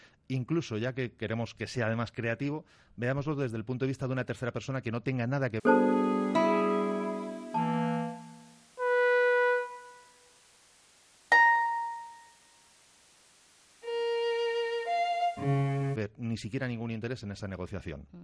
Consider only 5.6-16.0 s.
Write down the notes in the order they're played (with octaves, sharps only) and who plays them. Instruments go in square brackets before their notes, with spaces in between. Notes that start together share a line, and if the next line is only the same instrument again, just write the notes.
[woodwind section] G3 G#4 [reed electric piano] B3 D4 F#4 [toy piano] A4 C5 A5
[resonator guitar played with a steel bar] E4
[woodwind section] E3 A#3 [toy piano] A5
[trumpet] B4
[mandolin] A#5
[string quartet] A#4
F5
C#3